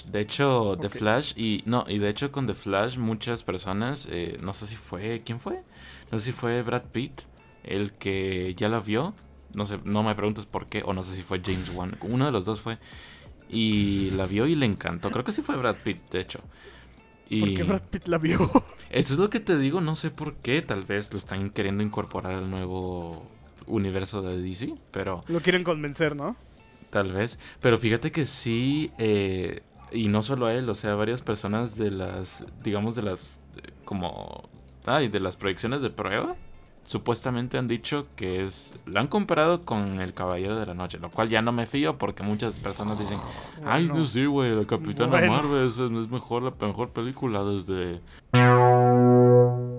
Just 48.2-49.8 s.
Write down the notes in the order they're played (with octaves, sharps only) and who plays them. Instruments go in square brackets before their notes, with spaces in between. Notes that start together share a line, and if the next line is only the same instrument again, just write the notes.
[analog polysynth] B2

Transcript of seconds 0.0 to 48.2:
De hecho, Ok. Flash y no, y de hecho con The Flash muchas personas, eh, no sé si fue, ¿quién fue? No sé si fue Brad Pitt, el que ya la vio. No sé, no me preguntes por qué, o no sé si fue James Wan. Uno de los dos fue. Y la vio y le encantó. Creo que sí fue Brad Pitt, de hecho. Y Porque Brad Pitt la vio. eso es lo que te digo, no sé por qué. Tal vez lo están queriendo incorporar al nuevo universo de DC, pero Lo quieren convencer, ¿no? Tal vez. Pero fíjate que sí, eh, y no solo a él, o sea, varias personas de las, digamos, de las, eh, como, ay, de las proyecciones de prueba, supuestamente han dicho que es, lo han comparado con El Caballero de la Noche, lo cual ya no me fío porque muchas personas dicen, ay, no sí, güey, la Capitana Bueno. Marvel es, es mejor, la mejor película desde